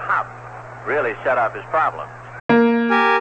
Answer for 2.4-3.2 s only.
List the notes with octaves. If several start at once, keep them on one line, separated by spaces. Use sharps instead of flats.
A#3
G4 A#4 G#5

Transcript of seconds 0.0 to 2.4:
hop really set up his problems.